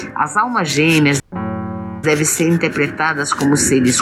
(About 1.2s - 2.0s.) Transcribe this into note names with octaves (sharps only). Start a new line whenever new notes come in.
F#2 A2